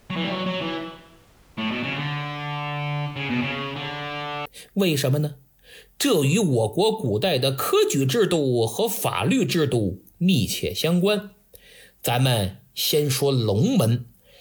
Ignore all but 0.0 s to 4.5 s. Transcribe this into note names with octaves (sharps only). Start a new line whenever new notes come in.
F#3
E3
G3
F#3
F#3
E3
A2
B2
C#3
D3
C#3
B2
C#3
D3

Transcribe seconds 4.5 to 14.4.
为什么呢？这与我国古代的科举制度和法律制度密切相关。咱们先说龙门，